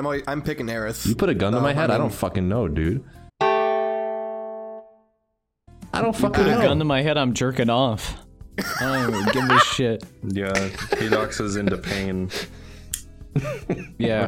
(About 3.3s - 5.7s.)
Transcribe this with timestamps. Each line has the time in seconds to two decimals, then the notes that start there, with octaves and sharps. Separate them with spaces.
3.41 A3 G4